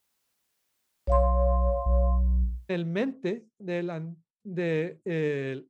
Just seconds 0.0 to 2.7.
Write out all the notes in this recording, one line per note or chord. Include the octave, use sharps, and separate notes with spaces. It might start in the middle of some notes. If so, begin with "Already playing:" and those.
B1 C#5 F5 C6
B1